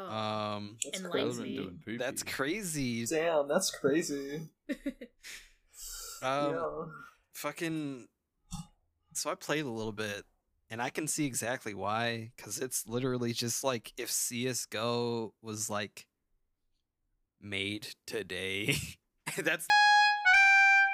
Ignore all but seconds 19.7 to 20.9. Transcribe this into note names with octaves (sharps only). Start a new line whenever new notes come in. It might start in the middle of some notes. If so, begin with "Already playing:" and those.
Already playing: G#5
F#5
G5